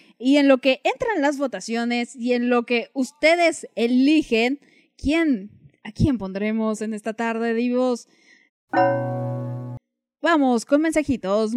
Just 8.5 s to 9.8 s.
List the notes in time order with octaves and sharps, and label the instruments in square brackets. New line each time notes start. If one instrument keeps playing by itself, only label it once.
[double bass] B2 [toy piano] C#4 E4 C#5 F#5 B5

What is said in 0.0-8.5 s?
Y en lo que entran las votaciones y en lo que ustedes eligen, ¿quién, a quién pondremos en esta tarde, divos?